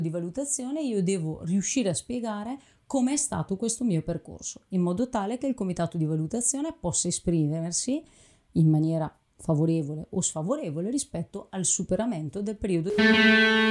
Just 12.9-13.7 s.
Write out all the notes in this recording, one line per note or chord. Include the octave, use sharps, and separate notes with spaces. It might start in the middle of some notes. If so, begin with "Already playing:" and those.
Already playing: G#4
A3
A3